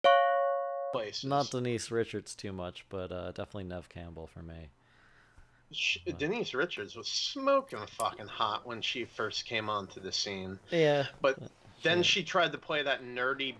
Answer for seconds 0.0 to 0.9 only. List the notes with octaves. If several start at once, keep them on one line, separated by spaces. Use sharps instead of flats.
C#5 F5 C#6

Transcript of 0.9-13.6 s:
places. not Denise Richards too much, but uh, definitely Neve Campbell for me. Sh- Denise Richards was smoking fucking hot when she first came onto the scene. Yeah, But then Shit. she tried to play that nerdy